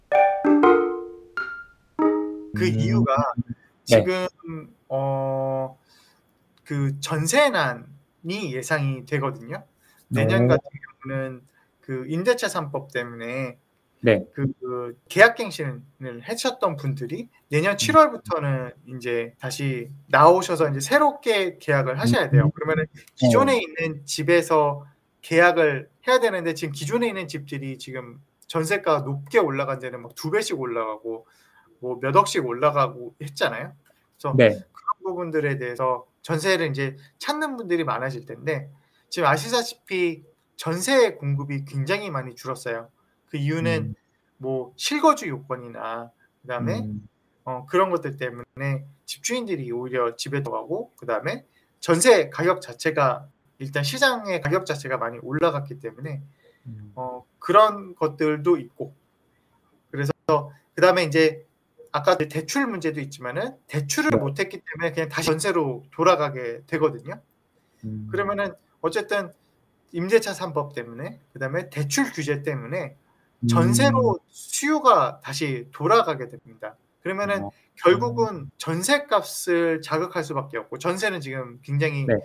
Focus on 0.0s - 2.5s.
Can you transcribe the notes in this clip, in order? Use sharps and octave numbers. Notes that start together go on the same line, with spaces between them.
D5 F#5 G5
D4 G4
F4 A4 A#4 F#5 C6 D#6
F6
D#4 G#4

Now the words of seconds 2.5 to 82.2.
그 이유가 네. 지금 어, 그 전세난이 예상이 되거든요. 내년 오. 같은 경우는 그 임대차 3법 때문에 네. 그, 그 계약갱신을 하셨던 분들이 내년 7월부터는 이제 다시 나오셔서 이제 새롭게 계약을 하셔야 돼요. 그러면은 기존에 있는 집에서 계약을 해야 되는데 지금 기존에 있는 집들이 지금 전세가가 높게 올라간 데는 막 두 배씩 올라가고 뭐 몇 억씩 올라가고 했잖아요. 그래서 네. 그런 부분들에 대해서 전세를 이제 찾는 분들이 많아질 텐데 지금 아시다시피 전세 공급이 굉장히 많이 줄었어요. 그 이유는 음. 뭐 실거주 요건이나 그다음에 음. 어, 그런 것들 때문에 집주인들이 오히려 집에 들어가고 그다음에 전세 가격 자체가 일단 시장의 가격 자체가 많이 올라갔기 때문에 음. 어, 그런 것들도 있고 그래서 그다음에 이제 아까 대출 문제도 있지만은 대출을 네. 못했기 때문에 그냥 다시 전세로 돌아가게 되거든요. 음. 그러면은 어쨌든 임대차 3법 때문에 그다음에 대출 규제 때문에 음. 전세로 수요가 다시 돌아가게 됩니다. 그러면은 어. 결국은 전세 값을 자극할 수밖에 없고 전세는 지금 굉장히 네.